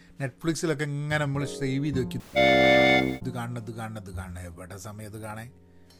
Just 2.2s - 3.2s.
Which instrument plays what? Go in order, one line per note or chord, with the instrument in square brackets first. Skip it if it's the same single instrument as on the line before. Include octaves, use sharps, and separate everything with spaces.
[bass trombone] C2 [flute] D5 [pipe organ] F5 F#5